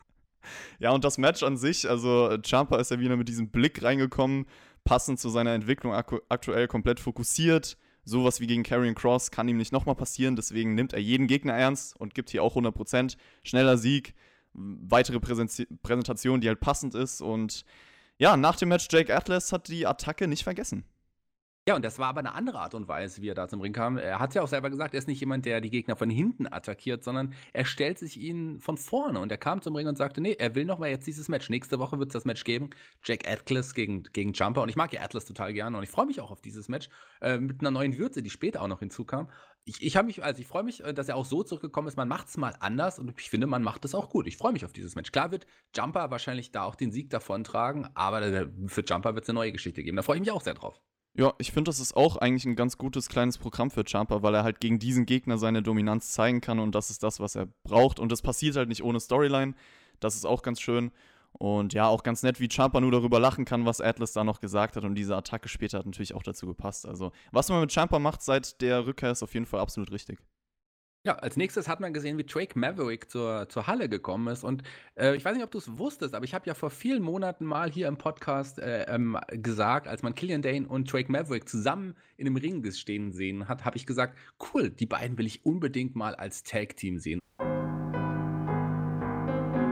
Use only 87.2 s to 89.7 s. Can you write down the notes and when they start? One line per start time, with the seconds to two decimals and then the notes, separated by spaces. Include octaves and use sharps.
87.39 G#1 G#2 G3 B3 C5
87.94 G#1 G#2 G3 B3 B4
88.46 G#1 G#2 D#3 G3 B3 G#4
89.01 G#1 G#2 D#3 G3 B3
89.28 C4
89.53 B2 G#3 B3 C4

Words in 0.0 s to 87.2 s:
Ja, und das Match an sich, also äh, Champa ist ja wieder mit diesem Blick reingekommen, passend zu seiner Entwicklung akku- aktuell komplett fokussiert. Sowas wie gegen Karrion Cross kann ihm nicht nochmal passieren, deswegen nimmt er jeden Gegner ernst und gibt hier auch 100%. Schneller Sieg, weitere Präsenzi- Präsentation, die halt passend ist und ja, nach dem Match Jake Atlas hat die Attacke nicht vergessen. Ja, und das war aber eine andere Art und Weise, wie er da zum Ring kam. Er hat ja auch selber gesagt, er ist nicht jemand, der die Gegner von hinten attackiert, sondern er stellt sich ihnen von vorne. Und er kam zum Ring und sagte, nee, er will noch mal jetzt dieses Match. Nächste Woche wird es das Match geben. Jack Atlas gegen, gegen Jumper. Und ich mag ja Atlas total gerne und ich freue mich auch auf dieses Match äh, mit einer neuen Würze, die später auch noch hinzukam. Ich, ich habe mich, also ich freue mich, äh, dass er auch so zurückgekommen ist. Man macht es mal anders und ich finde, man macht es auch gut. Ich freue mich auf dieses Match. Klar wird Jumper wahrscheinlich da auch den Sieg davontragen, aber für Jumper wird es eine neue Geschichte geben. Da freue ich mich auch sehr drauf. Ja, ich finde, das ist auch eigentlich ein ganz gutes kleines Programm für Champa, weil er halt gegen diesen Gegner seine Dominanz zeigen kann und das ist das, was er braucht. Und das passiert halt nicht ohne Storyline. Das ist auch ganz schön. Und ja, auch ganz nett, wie Champa nur darüber lachen kann, was Atlas da noch gesagt hat. Und diese Attacke später hat natürlich auch dazu gepasst. Also, was man mit Champa macht seit der Rückkehr, ist auf jeden Fall absolut richtig. Ja, als nächstes hat man gesehen, wie Drake Maverick zur, zur Halle gekommen ist. Und äh, ich weiß nicht, ob du es wusstest, aber ich habe ja vor vielen Monaten mal hier im Podcast äh, ähm, gesagt, als man Killian Dane und Drake Maverick zusammen in einem Ring stehen sehen hat, habe ich gesagt, cool, die beiden will ich unbedingt mal als Tag-Team sehen.